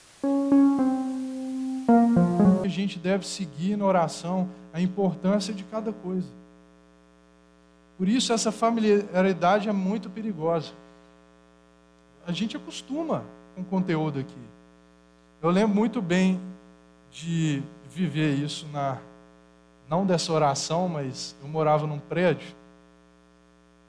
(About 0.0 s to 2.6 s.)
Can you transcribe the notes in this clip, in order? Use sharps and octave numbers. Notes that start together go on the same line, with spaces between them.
C#4
C#4
C4
A#3
F3
G#3
F#3